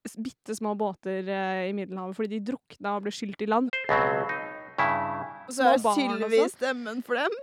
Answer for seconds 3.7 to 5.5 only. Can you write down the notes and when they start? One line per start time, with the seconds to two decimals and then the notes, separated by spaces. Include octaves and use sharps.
3.73 C5
3.89 C#2 B2 F#3 C4
4.29 D#4
4.78 G2 C#3 E4